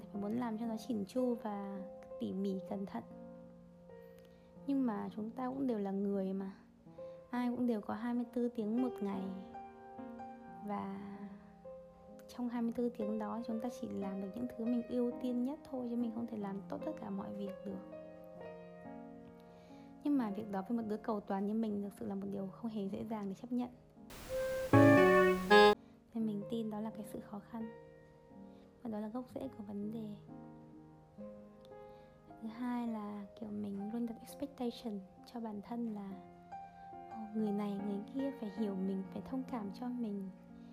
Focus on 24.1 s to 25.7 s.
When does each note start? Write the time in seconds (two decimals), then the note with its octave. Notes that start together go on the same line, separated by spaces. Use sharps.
24.29 C5
24.73 A2 C#3 C#5 D5 G#5
24.97 F#3 F#4
25.51 G#3 C5 G#6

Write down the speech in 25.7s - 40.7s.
Nên mình tin đó là cái sự khó khăn. Và đó là gốc rễ của vấn đề. Thứ hai là, kiểu, mình luôn đặt expectation cho bản thân là người này, người kia phải hiểu mình, phải thông cảm cho mình.